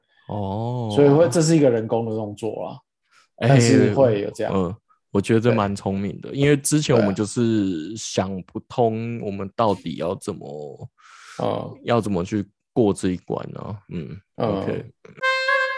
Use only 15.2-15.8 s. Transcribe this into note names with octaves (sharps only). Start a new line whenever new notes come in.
C5
C#5
C5